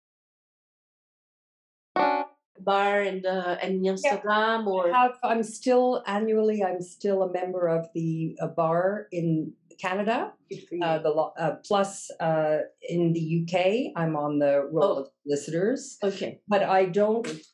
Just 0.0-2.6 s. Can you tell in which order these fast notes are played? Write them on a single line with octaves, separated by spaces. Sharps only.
F#4 D4 C#4